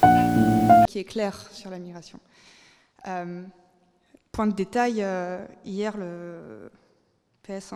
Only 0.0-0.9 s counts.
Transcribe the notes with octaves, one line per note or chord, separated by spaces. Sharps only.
A#1 F#5
A2
F5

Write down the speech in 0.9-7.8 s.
qui est claire sur la migration. Euh, point de détail, euh, hier le PS a